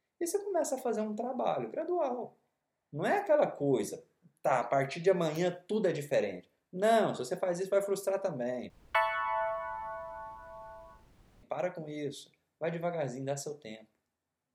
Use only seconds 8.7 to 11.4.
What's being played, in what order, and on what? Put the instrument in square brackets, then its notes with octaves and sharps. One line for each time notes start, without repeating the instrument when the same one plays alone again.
[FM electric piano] E5 A5 B5 C#6 F#6